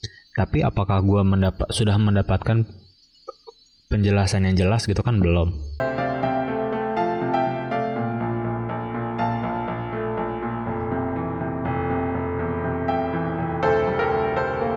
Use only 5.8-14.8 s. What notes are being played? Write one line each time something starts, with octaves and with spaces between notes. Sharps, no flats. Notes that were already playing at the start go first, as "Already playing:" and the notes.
Already playing: D2 C3 G4 C5 E5
C3 D5 F5
C3 E5 G5
A3
A3
F3 F5 A5
C3
E5 G5
C3
A3 D5 F5
A#2
A#1
A#1
A#1
A#2
A#1 F5 A5
A#1
A#1
A3
A#1
A#2
F1
C3
E3
C3
F1
C3
F1
E2
C3
F1 E5 G5
E3
F1
D2 A4 C5
G3
G4 A#4
D2
D3 A4 C5
A#3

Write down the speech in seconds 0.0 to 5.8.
tapi apakah gue mendapat sudah mendapatkan penjelasan yang jelas gitu kan belum